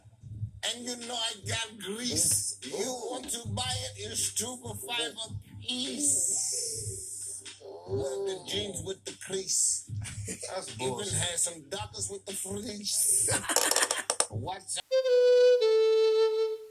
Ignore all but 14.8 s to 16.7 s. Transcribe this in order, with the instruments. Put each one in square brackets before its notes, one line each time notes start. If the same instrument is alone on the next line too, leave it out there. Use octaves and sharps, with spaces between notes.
[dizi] C5
C5
B4
A4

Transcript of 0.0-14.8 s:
And you know I got grease. You oh. want to buy it? It's two for five a piece. Wear the jeans with the crease. That's Even bullshit. had some doctors with the fleece. Watch